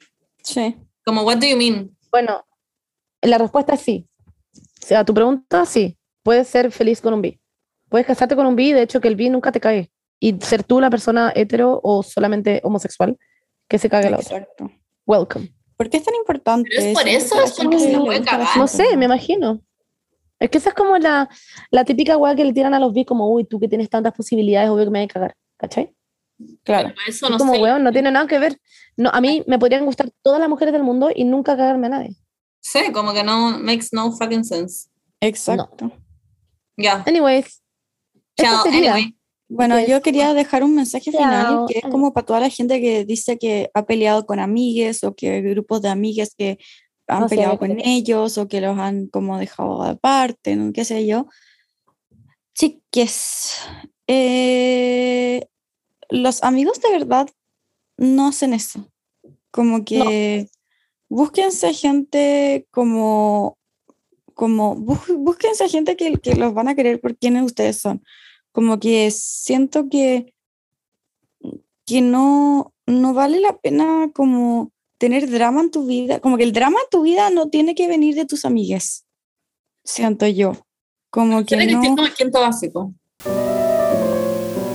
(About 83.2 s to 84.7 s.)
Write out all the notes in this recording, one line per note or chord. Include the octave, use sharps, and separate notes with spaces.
B2 G3 D5
D#5
E5
E5
D#5
D5
A2 F3 C#5
C5
C#5
B2 G3